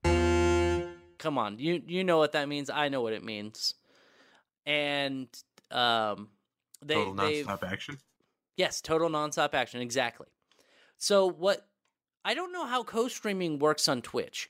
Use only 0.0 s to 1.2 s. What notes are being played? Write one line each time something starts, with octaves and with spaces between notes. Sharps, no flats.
E2 F3